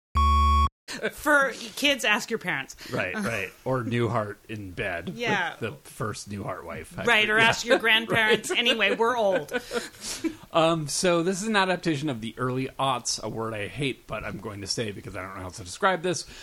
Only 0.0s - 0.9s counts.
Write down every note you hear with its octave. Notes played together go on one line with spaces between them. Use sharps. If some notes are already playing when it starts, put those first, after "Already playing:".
D2 C#6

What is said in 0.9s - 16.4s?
For kids, ask your parents. right, right, or Newhart in bed. Yeah. the first Newhart wife. I Right, or forget. ask your grandparents. Anyway, we're old. Um, so this is an adaptation of the early aughts, a word I hate, but I'm going to say because I don't know how to describe this.